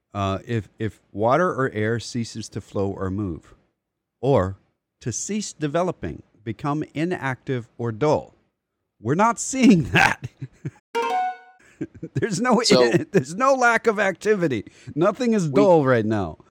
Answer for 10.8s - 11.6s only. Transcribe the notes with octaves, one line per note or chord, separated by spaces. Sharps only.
A#4
C5
F#5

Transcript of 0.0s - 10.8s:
Uh, if, if water or air ceases to flow or move, or to cease developing, become inactive or dull. We're not seeing that.